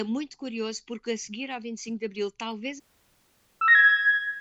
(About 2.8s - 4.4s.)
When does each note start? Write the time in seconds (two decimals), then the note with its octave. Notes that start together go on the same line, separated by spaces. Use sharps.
3.61 E6
3.68 A#6
3.75 G#6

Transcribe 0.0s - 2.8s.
muito curioso porque a seguir ao 25 de Abril, talvez